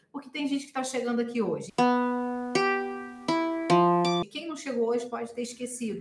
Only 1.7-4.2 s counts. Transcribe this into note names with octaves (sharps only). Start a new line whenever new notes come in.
B3
G4
E4
F3
D6